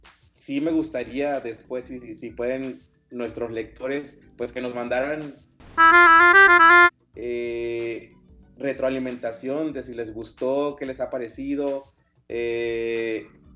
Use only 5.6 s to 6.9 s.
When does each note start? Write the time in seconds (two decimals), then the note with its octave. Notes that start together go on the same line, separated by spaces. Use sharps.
5.78 E4
5.92 F4
6.07 E4
6.20 F4
6.34 G4
6.48 F4
6.59 E4
6.70 F4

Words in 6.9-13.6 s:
eh, retroalimentación de si les gustó, qué les ha parecido, eh,